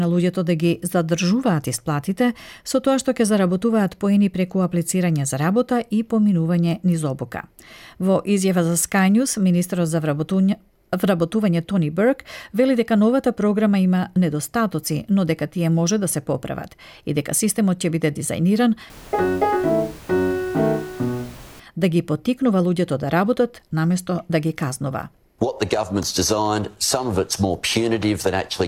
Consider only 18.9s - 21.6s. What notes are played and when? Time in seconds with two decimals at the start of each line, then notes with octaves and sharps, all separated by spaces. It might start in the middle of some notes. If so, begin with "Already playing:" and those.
19.13 G#4
19.18 F#2 F#4
19.41 G#4
19.52 F#4
19.63 D#3 A3 E4
20.09 F#2 F#4
20.55 D#3 A3
21.00 B2